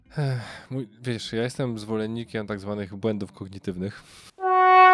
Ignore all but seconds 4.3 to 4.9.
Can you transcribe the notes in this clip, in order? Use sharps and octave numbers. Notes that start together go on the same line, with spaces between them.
F#4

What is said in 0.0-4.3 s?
Wiesz, ja jestem zwolennikiem tak zwanych błędów kognitywnych,